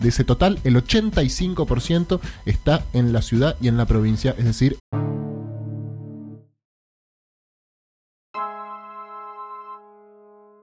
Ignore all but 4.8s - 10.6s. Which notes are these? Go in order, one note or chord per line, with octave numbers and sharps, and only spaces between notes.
A2 D3 D4 D#4
G#3 E5 G#5 C6 E6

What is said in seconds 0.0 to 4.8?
De ese total, el 85% está en la ciudad y en la provincia, es decir,